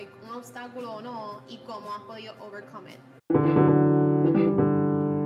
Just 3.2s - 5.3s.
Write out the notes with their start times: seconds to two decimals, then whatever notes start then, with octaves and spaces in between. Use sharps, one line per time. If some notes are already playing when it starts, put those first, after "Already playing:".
3.30 E3
3.34 D3
3.45 E3
3.56 D3 F#3
3.68 D3
4.24 E3
4.34 E3 G3
4.46 E3
4.58 D3